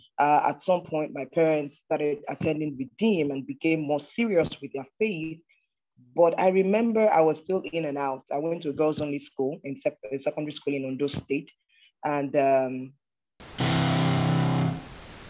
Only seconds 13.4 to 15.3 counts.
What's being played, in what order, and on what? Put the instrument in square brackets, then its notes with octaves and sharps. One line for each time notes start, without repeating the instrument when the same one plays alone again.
[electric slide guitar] C3 E3